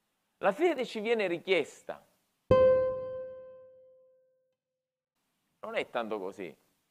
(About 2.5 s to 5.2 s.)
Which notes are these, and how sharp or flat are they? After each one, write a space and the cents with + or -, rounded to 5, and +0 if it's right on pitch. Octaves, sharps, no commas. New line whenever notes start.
C5 -20